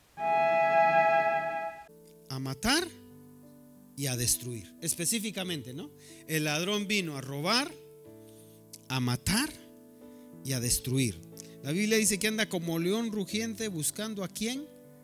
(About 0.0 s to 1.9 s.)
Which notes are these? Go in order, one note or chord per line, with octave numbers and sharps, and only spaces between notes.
E5 G#5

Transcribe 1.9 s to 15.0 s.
a matar y a destruir. Específicamente, ¿no? El ladrón vino a robar, a matar y a destruir. La Biblia dice que anda como león rugiente buscando a quién